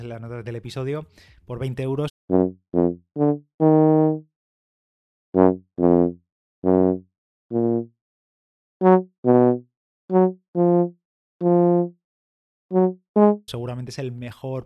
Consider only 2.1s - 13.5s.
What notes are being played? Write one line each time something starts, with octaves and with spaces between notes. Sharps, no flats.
F#2
F2
D3
D#3
F#2
F2
F#2
A#2
F#3
B2
F#3
F3
F3
F#3
G#3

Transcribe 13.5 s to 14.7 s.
seguramente es el mejor